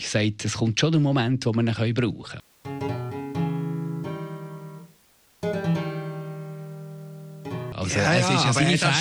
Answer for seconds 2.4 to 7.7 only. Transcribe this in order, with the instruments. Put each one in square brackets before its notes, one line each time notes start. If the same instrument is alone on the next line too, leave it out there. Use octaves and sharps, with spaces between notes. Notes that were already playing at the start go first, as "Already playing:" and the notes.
[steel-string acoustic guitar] C#3
C#3
B2
C#3
C#3 E3
D#3 G3
G#3
G3
E3
D#3 G3
C#3
B2 D#3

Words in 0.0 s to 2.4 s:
Sagt, es kommt schon der Moment, wo man ihn brauchen kann.